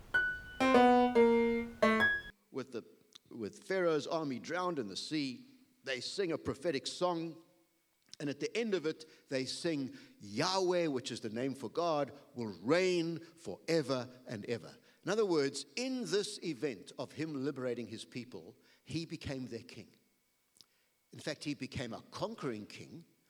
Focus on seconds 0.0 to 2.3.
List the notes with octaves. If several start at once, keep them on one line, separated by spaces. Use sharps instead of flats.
F#6
C4
B3
A#3
A3
G#6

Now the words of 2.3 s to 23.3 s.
with, the, with Pharaoh's army drowned in the sea, they sing a prophetic song. And at the end of it, they sing, Yahweh, which is the name for God, will reign forever and ever. In other words, in this event of him liberating his people, he became their king. In fact, he became a conquering king,